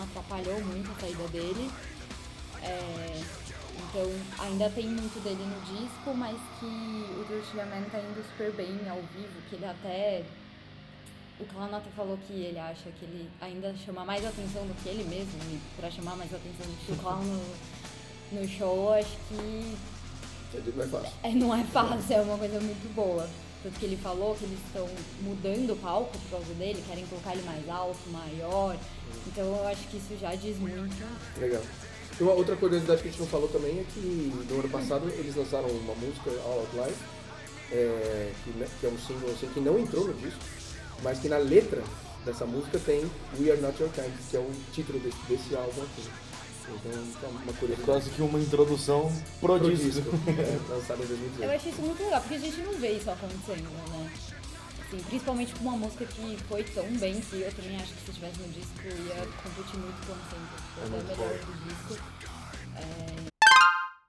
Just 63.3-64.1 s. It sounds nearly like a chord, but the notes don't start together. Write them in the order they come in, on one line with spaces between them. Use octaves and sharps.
A5 G6 C6 D#6 F6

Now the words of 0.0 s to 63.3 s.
atrapalhou muito a saída dele. É, então ainda tem muito dele no disco, mas que o Tortilha Man tá indo super bem ao vivo, que ele até. O até falou que ele acha que ele ainda chama mais atenção do que ele mesmo, e pra chamar mais atenção do que o Clown no, no show, acho que Não é fácil. é, não é fácil, é uma coisa muito boa. Tanto que ele falou que eles estão mudando o palco por causa dele, querem colocar ele mais alto, maior. Então eu acho que isso já diz muito. Legal. E uma outra curiosidade que a gente não falou também é que no ano passado eles lançaram uma música, All Out Live, é, que, né, que é um single assim, que não entrou no disco, mas que na letra dessa música tem We Are Not Your Kind, que é o título desse, desse álbum aqui. Então, é uma curiosidade Quase que uma introdução pro, pro disco. disco, é, lançado em Eu 2018. acho isso muito legal, porque a gente não vê isso acontecendo, né? Assim, principalmente com uma música que foi tão bem que eu também acho que se tivesse no disco ia competir muito com sempre. Foi até melhor do disco. É,